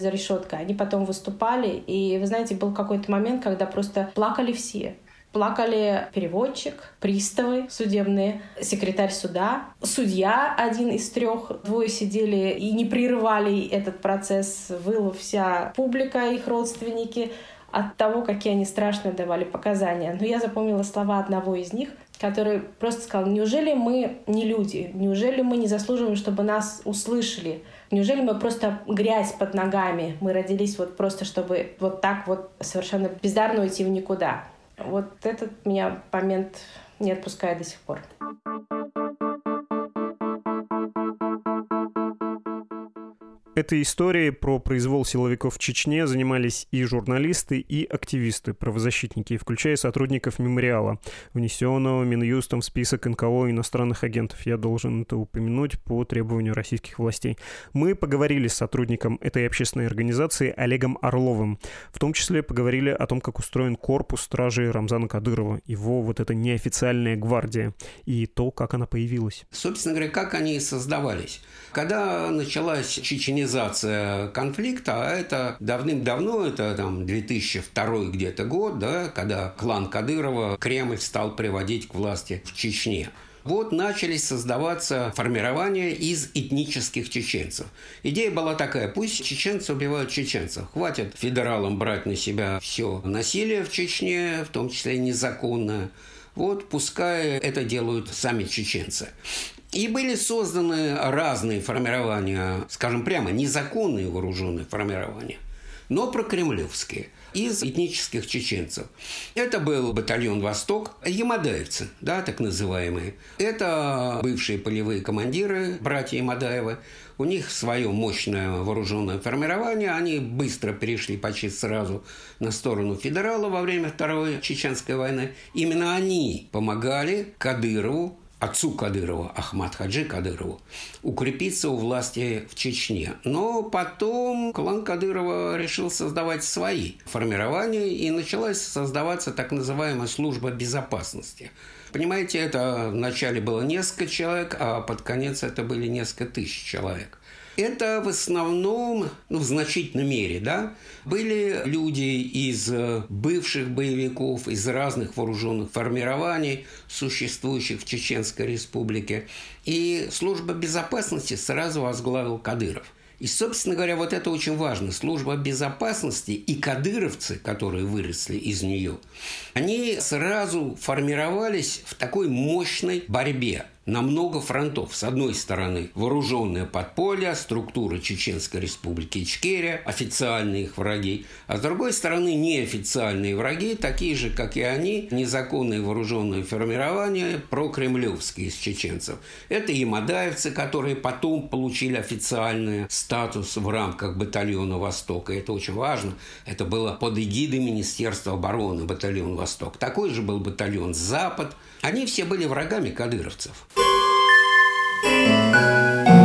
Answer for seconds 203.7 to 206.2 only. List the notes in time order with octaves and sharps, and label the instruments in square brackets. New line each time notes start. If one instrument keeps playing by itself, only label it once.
[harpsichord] G4 B4 C#5 [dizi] C6
[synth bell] A6
[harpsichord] C4 D4 G#4 [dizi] B5
[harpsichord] A2
[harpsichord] B2 [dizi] G#5 [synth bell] F#6
[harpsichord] D2 A#2 [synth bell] F3 F#5